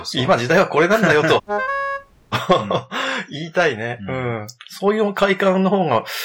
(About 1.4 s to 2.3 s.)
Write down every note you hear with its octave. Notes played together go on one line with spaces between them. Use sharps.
G#3
C5
C#5